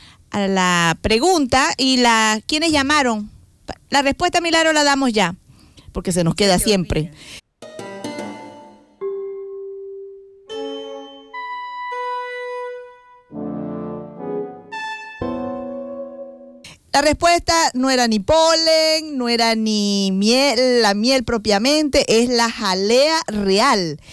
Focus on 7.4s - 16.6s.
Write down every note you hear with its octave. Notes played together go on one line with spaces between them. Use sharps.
D#5
G3
D4
G#2
G4
C#4 A4
B5
B4
F2 D3 A3
G#1 F3 B3 C#4 G#4
A5
B3 E4 C5 C#5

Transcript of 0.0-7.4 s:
a la pregunta y la ¿quiénes llamaron? La respuesta, Milagro, la damos ya, porque se nos queda siempre.